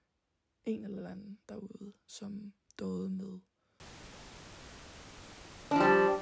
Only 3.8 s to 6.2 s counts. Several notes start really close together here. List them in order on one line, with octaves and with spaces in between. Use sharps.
D4 F3 G3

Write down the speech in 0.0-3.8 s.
en eller anden derude, som døde med